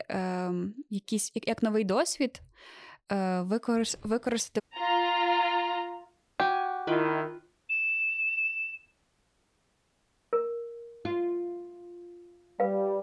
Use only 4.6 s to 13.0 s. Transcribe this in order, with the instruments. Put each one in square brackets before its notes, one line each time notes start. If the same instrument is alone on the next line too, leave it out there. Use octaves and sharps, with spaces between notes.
[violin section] F4 A#5
[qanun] F#4 G#5 [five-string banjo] G4
[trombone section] D#3 E4 [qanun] F4 B4 G5
[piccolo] E7
[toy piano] A#4
[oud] F4
[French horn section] G3 [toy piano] B4 F5